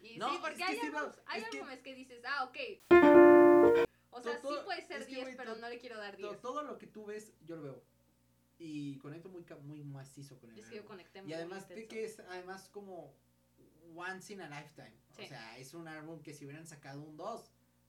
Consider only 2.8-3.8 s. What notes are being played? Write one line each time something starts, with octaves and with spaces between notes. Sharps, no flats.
F4
D4
F4
A#4